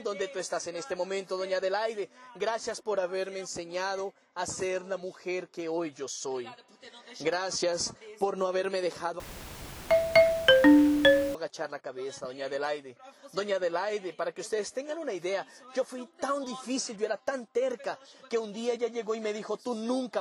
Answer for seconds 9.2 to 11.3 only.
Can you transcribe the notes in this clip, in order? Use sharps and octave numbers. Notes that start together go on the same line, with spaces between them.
E5
E5
C5
D4
C#5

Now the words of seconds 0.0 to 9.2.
dónde tú estás en este momento, doña Adelaide. Gracias por haberme enseñado a ser la mujer que hoy yo soy. Gracias por no haberme dejado